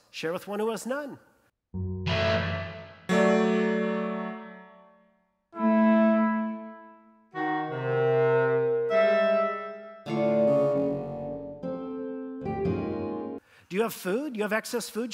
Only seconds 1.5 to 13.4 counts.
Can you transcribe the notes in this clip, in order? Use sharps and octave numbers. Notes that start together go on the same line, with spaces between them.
F#2
E3 A3
F#3 A3 D5
A3 E4
D#3 F#4
C3 A#4
G3 G#3 E5
A2 D3 F4 C#6
C#3
F#1
C4 A4
D2 G4
G#3 A#3 C#4 D#4 F4 G#4